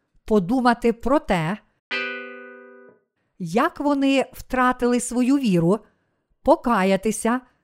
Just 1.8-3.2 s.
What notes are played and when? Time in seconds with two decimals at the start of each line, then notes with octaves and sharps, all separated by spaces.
1.91 B3 G4 B4 C5